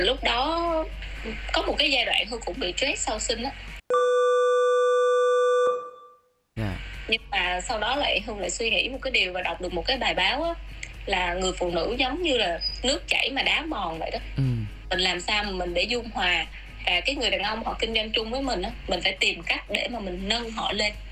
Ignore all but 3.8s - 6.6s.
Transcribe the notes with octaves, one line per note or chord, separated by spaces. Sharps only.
B4 D6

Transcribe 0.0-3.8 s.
lúc đó có một cái giai đoạn hương cũng bị stress sau sinh á yeah.